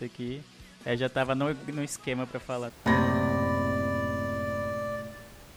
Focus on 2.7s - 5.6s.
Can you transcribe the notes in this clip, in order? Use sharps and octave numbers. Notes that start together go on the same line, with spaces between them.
F#1 A2 C3 D5 B5 A#6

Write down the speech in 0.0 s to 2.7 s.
aqui. Aí já tava no, no esquema pra falar.